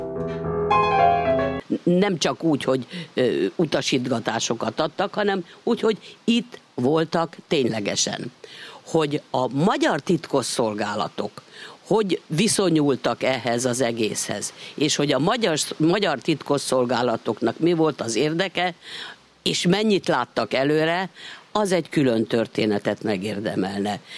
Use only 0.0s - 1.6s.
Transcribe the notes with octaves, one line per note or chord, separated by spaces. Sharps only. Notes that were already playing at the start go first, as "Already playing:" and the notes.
Already playing: C2 E3
E2
E1
E1 G#5 C6
G#5
G5
E1 C#5 F5
C3 E5
C#5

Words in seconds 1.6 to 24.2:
Nem csak úgy, hogy utasítgatásokat adtak, hanem úgy, hogy itt voltak ténylegesen. Hogy a magyar titkosszolgálatok hogy viszonyultak ehhez az egészhez, és hogy a magyar, magyar titkosszolgálatoknak mi volt az érdeke, és mennyit láttak előre, az egy külön történetet megérdemelne.